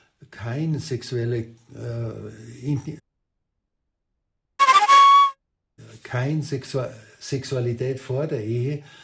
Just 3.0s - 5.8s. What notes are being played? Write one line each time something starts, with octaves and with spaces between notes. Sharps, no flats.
C#6
C6
D6
G#5
C#6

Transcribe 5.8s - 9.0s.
kein Sexu Sexualität vor der Ehe,